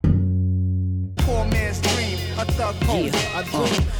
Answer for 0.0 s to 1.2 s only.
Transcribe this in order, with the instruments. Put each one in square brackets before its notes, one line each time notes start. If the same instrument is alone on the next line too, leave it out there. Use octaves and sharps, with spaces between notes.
[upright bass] F#2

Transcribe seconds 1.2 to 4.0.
poor man's dream. A thug. I dream.